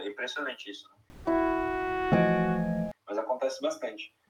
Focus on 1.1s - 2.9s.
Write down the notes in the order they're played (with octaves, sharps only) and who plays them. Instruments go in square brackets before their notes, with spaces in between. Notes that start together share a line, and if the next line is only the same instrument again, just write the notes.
[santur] E4 [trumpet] F#4
[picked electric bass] E3 F3 A3 [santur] D#5 G#5 D6